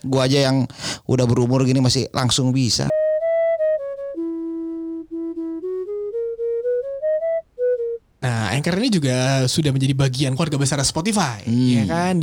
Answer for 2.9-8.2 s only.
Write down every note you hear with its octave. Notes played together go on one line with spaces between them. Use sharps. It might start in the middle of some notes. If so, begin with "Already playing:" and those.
Already playing: D#5
E5
D#5
C#5
C#5
E4
E4
E4
F#4
G#4
A#4
A#4
B4
C#5
D#5
E5
B4
A#4